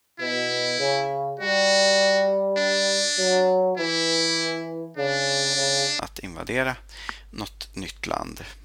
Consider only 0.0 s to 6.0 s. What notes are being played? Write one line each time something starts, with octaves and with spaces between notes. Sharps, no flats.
B2 E4
C#3
G3 F#4
D4
F#3
E3 E4
C#3 D4
C#3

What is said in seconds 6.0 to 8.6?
att invadera något nytt land